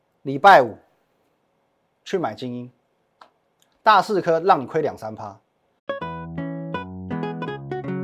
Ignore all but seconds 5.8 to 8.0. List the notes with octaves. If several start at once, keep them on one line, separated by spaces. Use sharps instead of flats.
C#5
E2 B4
E3 C#4
F#2 B4
E3 G#3 B3
G#4
B4
C#2 G#4
F#4
C#3 F#3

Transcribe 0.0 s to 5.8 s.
礼拜五去买精英，大四科让你亏两三趴。